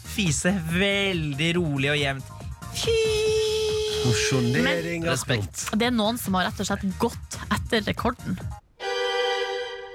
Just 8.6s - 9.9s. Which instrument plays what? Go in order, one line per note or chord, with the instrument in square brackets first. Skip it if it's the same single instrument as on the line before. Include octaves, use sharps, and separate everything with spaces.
[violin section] G4 A#4 B4 G6 G#6 B6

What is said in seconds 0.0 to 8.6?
fise veldig rolig og jevnt. Mosjonering av Respekt. Det er noen som har rett og slett gått etter rekorden.